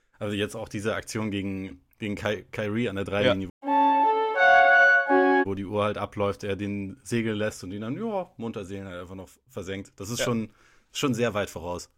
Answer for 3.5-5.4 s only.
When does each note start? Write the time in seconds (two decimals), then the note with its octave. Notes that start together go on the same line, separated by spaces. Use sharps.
3.65 C#4 A5
4.06 A4
4.37 C#5 F5 F#5
4.66 F#6
5.08 C#4 F#4 G#5